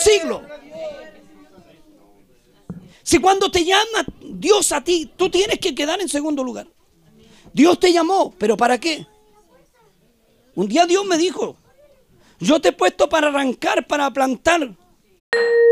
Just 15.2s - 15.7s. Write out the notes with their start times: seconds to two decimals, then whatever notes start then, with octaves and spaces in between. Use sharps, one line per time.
15.33 A#4